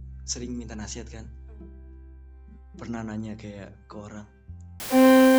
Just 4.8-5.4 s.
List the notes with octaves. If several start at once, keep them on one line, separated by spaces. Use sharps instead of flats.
C4